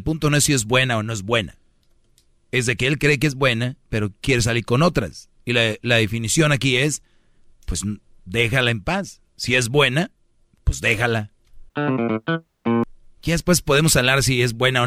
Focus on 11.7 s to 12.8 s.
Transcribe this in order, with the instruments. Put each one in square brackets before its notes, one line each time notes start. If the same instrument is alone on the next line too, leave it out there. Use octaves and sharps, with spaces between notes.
[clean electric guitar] D3
C3
A#2
A2
E3
A#2